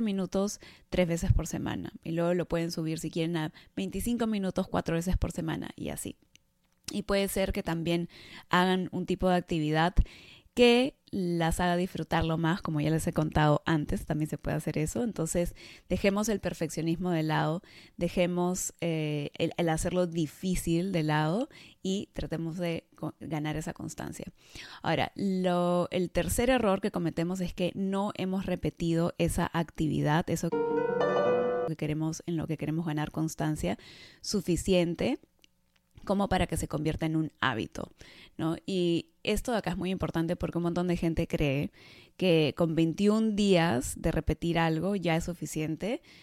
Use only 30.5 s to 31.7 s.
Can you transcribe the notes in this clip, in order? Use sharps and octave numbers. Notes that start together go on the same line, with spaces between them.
D3 A#4
D3
B4
F#3
D5
F#3 B4
D5
A#2 B4
A#2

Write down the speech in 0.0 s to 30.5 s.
minutos tres veces por semana y luego lo pueden subir si quieren a 25 minutos cuatro veces por semana y así. Y puede ser que también hagan un tipo de actividad que las haga disfrutarlo más, como ya les he contado antes, también se puede hacer eso. Entonces, dejemos el perfeccionismo de lado, dejemos eh, el, hacerlo difícil de lado y tratemos de ganar esa constancia. Ahora, lo, el tercer error que cometemos es que no hemos repetido esa actividad, eso